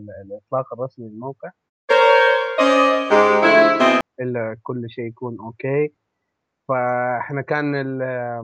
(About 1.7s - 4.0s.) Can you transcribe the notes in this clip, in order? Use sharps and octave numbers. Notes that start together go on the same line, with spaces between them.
A#4 C5 C#5
C#4 C5 D5 D#5
G#2 G#3 G4
D3 F3 A3 E4
B2 C4 G#4 C5 D#5 E5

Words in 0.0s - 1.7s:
الإطلاق الرسمي للموقع